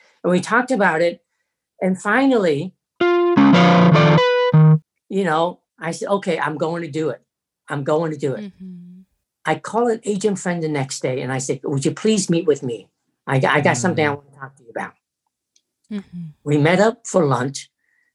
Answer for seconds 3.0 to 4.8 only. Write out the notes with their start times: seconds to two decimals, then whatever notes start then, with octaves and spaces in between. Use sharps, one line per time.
3.01 F4
3.37 G#3 C#4
3.52 D3 F3 F4 B4 C#5 F5
3.92 D#3 F3 A4 D5
4.18 B4
4.54 D#3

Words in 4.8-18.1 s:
you know, I said, okay, I'm going to do it. I'm going to do it. Mhm. I called an agent friend the next day and I said, Would you please meet with me? I, got- I got something I want to talk to you about. Mhm. We met up for lunch